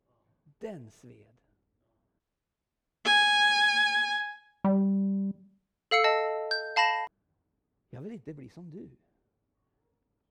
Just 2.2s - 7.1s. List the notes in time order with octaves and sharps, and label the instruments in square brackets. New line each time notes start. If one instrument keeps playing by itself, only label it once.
[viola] G#5
[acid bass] G3
[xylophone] A4 F5 E6 C#7
D#5 A5
G6
F5 A5 B5 A#6 E7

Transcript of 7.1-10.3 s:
Jag vill inte bli som du.